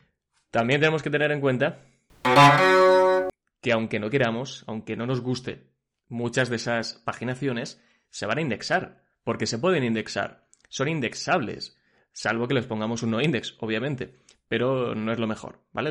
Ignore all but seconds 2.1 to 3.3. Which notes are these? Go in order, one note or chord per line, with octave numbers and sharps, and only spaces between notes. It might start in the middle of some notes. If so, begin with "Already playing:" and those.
B2
C#3
D3
F#3